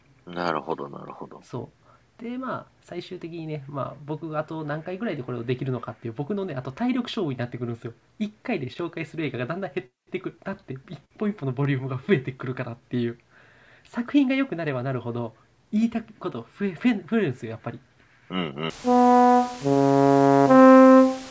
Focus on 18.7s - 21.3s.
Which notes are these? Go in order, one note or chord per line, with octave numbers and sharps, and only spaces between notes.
B3
C#3
C4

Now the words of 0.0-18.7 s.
い。なるほど、なるほど。そう。で、まあ、最終的にね、まあ、僕があと何回ぐらいでこれをできるのかっていう、僕のね、あと体力勝負になってくるんですよ。1回で紹介する映画がだんだん減ってくる。だって、一歩一歩のボリュームが増えてくるからっていう。作品が良くなればなるほど、言いたいこと増え、増え増えるんですよ、やっぱり。うんうんう